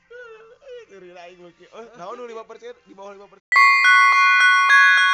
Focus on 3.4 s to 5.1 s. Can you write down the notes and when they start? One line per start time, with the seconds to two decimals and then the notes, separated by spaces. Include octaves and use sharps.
3.52 B6
3.56 C#6 C7
3.84 F#6
4.12 C#6
4.40 F#6
4.69 C#6 G#6
4.98 F#6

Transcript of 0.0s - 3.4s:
Teureun aing beuki. Oh, naon nu 5%? Di bawah 5%.